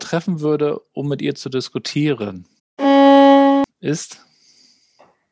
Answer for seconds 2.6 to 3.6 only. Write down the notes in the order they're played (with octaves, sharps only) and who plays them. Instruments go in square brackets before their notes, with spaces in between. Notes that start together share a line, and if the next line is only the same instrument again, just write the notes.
[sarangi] C#4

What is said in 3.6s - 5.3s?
ist?